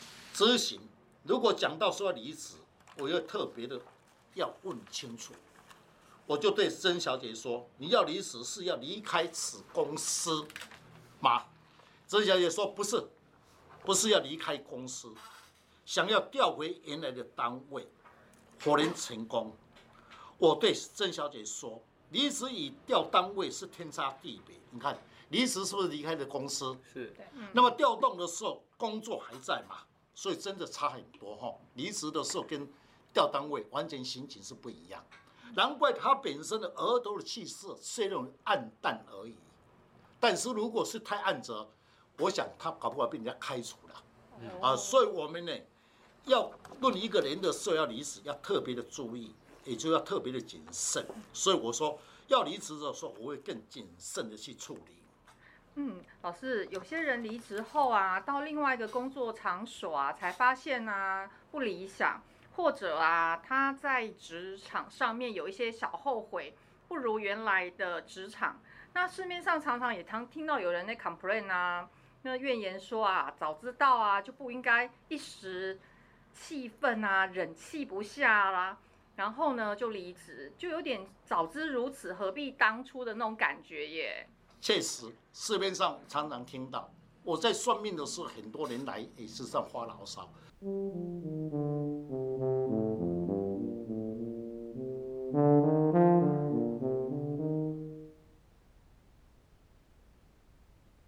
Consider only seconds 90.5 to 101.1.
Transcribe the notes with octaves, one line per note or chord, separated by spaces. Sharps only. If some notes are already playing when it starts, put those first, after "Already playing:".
G3
F3
D#3
D3
C3
C3
A2
F2
G2
A#2
A2
A#2
C3
D3
D#3
F3
D3
A#2
C3
D3
D#3